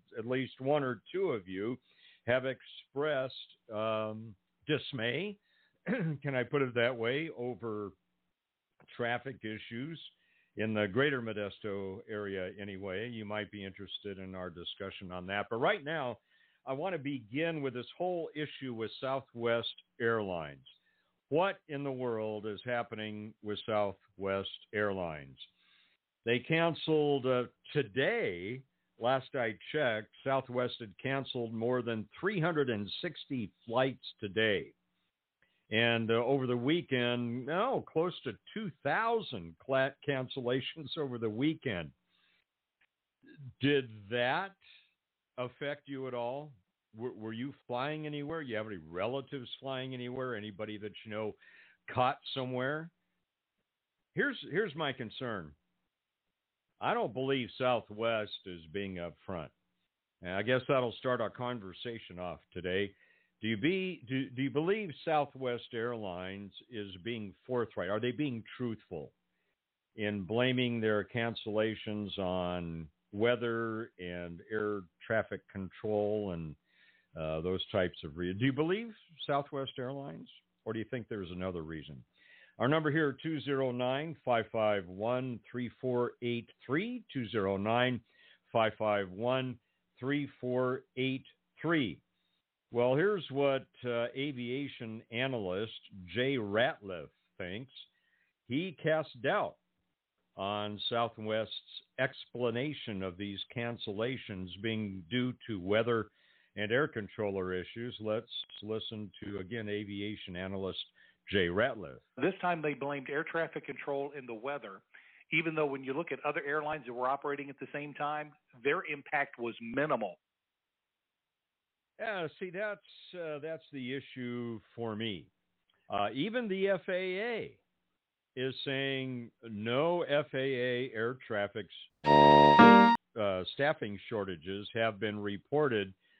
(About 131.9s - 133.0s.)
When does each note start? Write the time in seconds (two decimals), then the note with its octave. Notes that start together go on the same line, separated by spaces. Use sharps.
132.06 D2 A#5
132.59 G3 A#3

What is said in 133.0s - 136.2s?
uh, staffing shortages have been reported